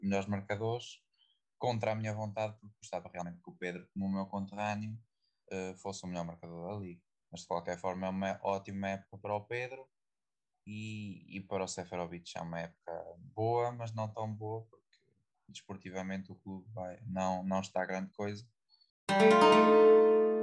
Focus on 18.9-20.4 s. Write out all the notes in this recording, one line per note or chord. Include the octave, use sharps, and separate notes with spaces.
G3
A3
F4
D#4
A3